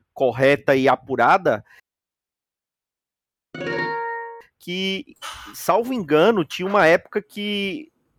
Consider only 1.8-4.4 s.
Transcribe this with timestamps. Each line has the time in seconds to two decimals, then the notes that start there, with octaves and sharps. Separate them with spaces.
3.55 F#5
3.61 C#5
3.66 A#4
3.72 C#5
3.78 A#4